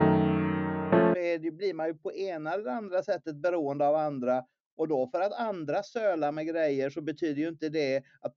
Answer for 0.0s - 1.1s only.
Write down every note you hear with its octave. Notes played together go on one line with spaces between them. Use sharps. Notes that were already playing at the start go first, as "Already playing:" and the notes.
Already playing: F#2 D#3 F#3 A3
F3 A3 C#4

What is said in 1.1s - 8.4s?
det, blir man ju på ena eller andra sättet beroende av andra. Och då för att andra sölar med grejer så betyder ju inte det att